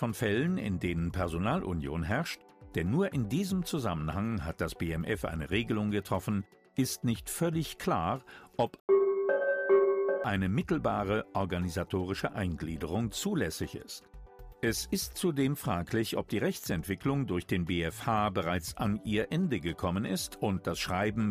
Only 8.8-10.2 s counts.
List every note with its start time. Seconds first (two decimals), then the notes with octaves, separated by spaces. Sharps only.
8.89 G4
9.29 C#5
9.69 G4
10.09 C#5